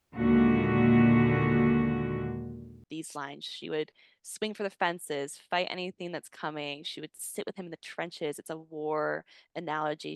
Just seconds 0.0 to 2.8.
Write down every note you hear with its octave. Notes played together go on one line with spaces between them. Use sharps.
D#2 A#2 D3 G#3 F#4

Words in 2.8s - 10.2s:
these lines. She would swing for the fences, fight anything that's coming. She would sit with him in the trenches. It's a war analogy.